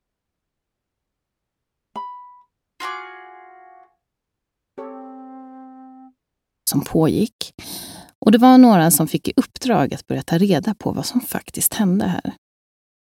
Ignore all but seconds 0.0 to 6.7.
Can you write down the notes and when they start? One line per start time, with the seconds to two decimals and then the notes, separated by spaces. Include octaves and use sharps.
1.96 B5
2.80 F4 F#4 G#4 D6
4.78 C4 G4 A4 C#5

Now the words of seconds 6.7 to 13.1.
som pågick och det var några som fick i uppdrag att börja ta reda på vad som faktiskt hände här.